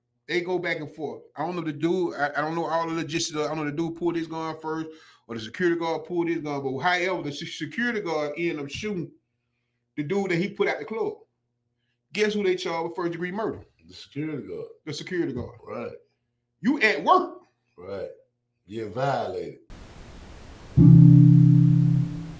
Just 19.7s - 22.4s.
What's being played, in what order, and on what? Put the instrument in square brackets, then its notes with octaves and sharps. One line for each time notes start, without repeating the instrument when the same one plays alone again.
[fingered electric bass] C3 E3 C4 D4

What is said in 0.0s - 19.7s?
They go back and forth. I don't know the dude. I, I don't know all the logistics. I don't know the dude pulled his gun first or the security guard pulled his gun. But however, the security guard ended up shooting the dude that he put out the club. Guess who they charged with first degree murder? The security guard. The security guard. Right. You at work. Right. Getting violated.